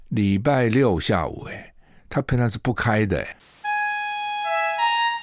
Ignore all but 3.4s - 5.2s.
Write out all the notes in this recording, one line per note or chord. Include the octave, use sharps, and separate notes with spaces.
G#5
E5
A#5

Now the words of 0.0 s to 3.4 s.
礼拜六下午，哎，他平常是不开的，